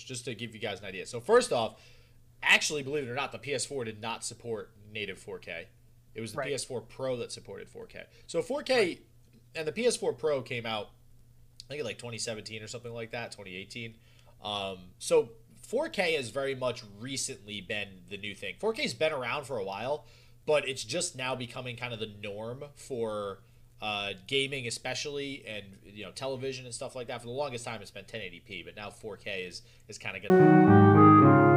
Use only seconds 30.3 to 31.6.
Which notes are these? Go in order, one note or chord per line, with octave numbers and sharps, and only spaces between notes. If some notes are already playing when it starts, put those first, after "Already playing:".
Already playing: F#3 F#4
D#3
G#2 G4
D#3 G#4
C#3 F4